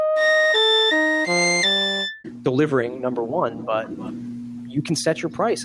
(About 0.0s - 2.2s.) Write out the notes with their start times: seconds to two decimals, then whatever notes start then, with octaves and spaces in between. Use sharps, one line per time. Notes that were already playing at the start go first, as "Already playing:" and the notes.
Already playing: D#5
0.18 A#6
0.54 A4 A6
0.91 D#4 A#6
1.27 F3 C7
1.63 G3 A6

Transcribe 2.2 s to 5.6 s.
delivering number one, but you can set your price.